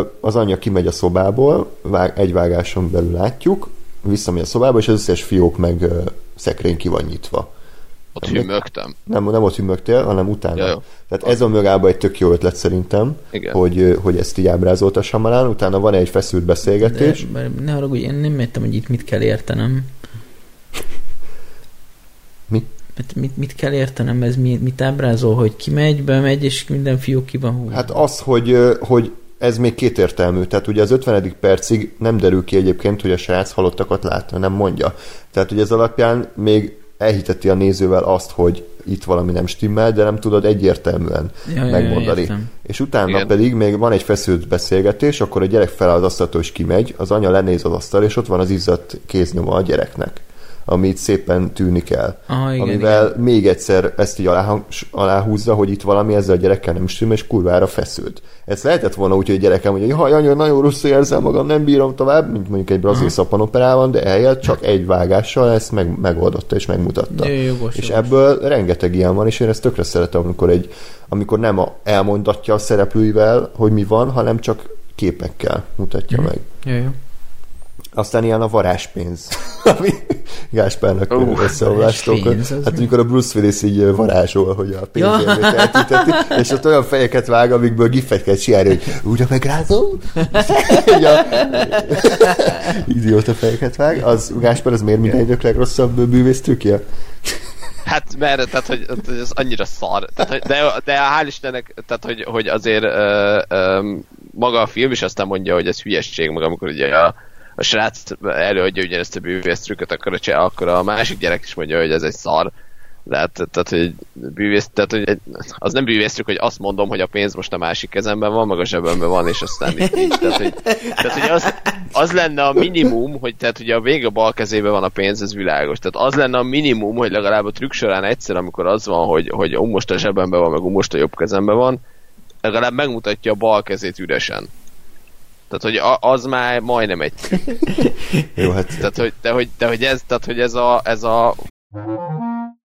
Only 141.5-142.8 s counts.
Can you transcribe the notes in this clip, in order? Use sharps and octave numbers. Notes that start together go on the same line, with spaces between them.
G#2
A2
F3
D#3
A#3